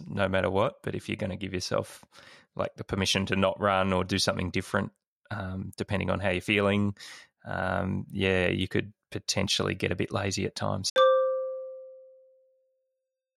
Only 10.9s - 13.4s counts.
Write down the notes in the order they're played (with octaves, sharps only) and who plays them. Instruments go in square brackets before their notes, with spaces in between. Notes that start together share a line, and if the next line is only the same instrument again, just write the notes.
[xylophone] C5 D6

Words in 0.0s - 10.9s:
no matter what. But if you're going to give yourself like the permission to not run or do something different, um, depending on how you're feeling, um, yeah, you could potentially get a bit lazy at times.